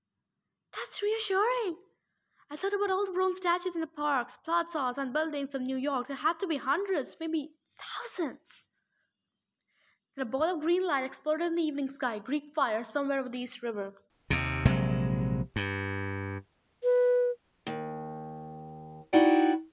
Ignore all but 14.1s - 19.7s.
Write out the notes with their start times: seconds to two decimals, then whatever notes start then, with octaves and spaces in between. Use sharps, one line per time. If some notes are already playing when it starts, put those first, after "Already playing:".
14.30 D#2 C3
14.65 A#1 C3 F#3 G#3
15.56 G2
16.83 B4
17.67 D#2
19.13 D#4 E4 F#4 D5 F#5 G5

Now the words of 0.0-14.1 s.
That's reassuring. I thought about all the bronze statues in the parks, plazas, and buildings of New York. There had to be hundreds, maybe thousands. Then a ball of green light exploded in the evening sky, Greek fire somewhere over the East River.